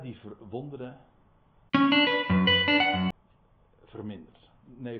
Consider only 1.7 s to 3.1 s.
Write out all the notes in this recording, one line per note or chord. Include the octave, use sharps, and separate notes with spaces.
C#4
D4
B4
F#2
B4
D4
F#5
F#2